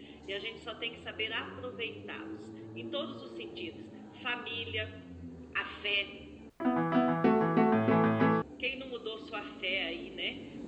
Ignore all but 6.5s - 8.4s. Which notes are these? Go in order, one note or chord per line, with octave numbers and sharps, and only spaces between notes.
B3 E4
E3
B3 E4
E3
A3 F#4
E3
A3 F#4
A2
E3 A3
A2
E3 A3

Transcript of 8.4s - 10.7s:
Quem não mudou sua fé aí, né?